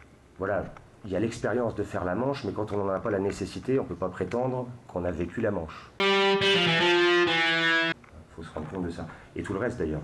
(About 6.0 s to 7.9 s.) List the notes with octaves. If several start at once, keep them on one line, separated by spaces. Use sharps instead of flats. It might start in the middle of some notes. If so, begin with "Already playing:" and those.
Already playing: G3
G3
F3
E3
F3
E3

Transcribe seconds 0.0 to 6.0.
voilà, il y a l'expérience de faire la manche, mais quand on n'en a pas la nécessité, on ne peut pas prétendre qu'on a vécu la manche.